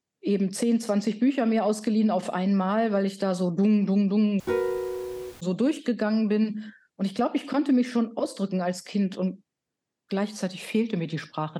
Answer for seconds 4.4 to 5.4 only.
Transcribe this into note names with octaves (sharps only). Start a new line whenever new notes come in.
F#4 A#4 B4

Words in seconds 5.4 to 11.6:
so durchgegangen bin. Und ich glaube, ich konnte mich schon ausdrücken als Kind und gleichzeitig fehlte mir die Sprache.